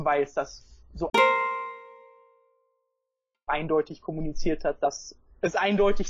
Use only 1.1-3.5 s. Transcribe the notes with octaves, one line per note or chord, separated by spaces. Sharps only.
A#4 C5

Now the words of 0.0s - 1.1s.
weil es das so